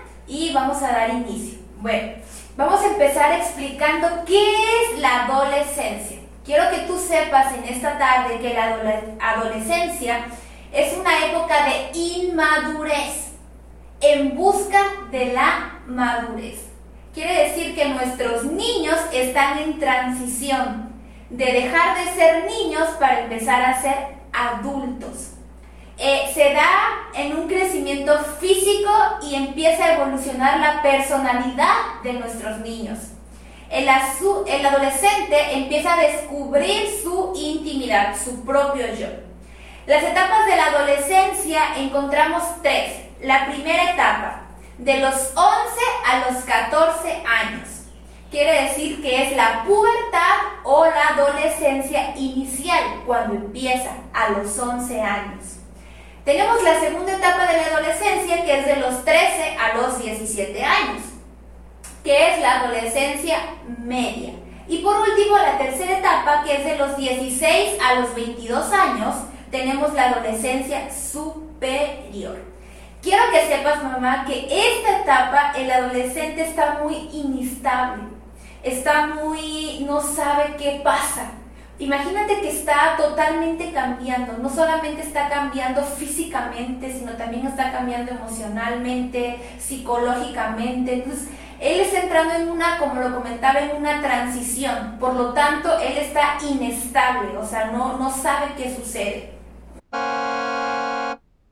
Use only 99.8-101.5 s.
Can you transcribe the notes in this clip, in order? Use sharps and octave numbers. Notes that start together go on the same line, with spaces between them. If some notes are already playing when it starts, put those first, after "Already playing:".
A#3 C#4 C5 F#5 G#5 F6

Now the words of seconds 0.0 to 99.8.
y vamos a dar inicio. Bueno, vamos a empezar explicando qué es la adolescencia. Quiero que tú sepas en esta tarde que la adolescencia es una época de inmadurez en busca de la madurez. Quiere decir que nuestros niños están en transición de dejar de ser niños para empezar a ser adultos. Eh, se da en un crecimiento físico y empieza a evolucionar la personalidad de nuestros niños. El, el adolescente empieza a descubrir su intimidad, su propio yo. Las etapas de la adolescencia encontramos tres. La primera etapa, de los 11 a los 14 años. Quiere decir que es la pubertad o la adolescencia inicial, cuando empieza a los 11 años. Tenemos la segunda etapa de la adolescencia, que es de los 13 a los 17 años, que es la adolescencia media. Y por último, la tercera etapa, que es de los 16 a los 22 años, tenemos la adolescencia superior. Quiero que sepas, mamá, que esta etapa el adolescente está muy inestable, está muy, no sabe qué pasa. Imagínate que está totalmente cambiando, no solamente está cambiando físicamente, sino también está cambiando emocionalmente, psicológicamente. Entonces, él está entrando en una, como lo comentaba, en una transición. Por lo tanto, él está inestable, o sea, no, no sabe qué sucede.